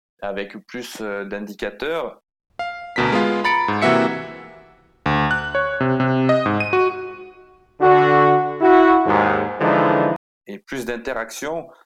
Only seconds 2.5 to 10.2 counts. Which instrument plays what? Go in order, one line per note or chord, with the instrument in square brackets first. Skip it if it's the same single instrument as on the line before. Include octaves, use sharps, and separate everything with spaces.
[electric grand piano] F5
D2 B2 A#4 B6
G#3 B3 F4
A#5 B5 A6 C#7 D7
G#2
C3 E3 A#3 F#4 E5 C#7
D2
F#6
C#5
C3
C3
D#5
G#2
D#7
F#4
[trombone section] D3 F#4
E4 F#4
D#2 G#2
D3 E3 F3 G#3 D#4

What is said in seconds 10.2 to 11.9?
et plus d'interactions,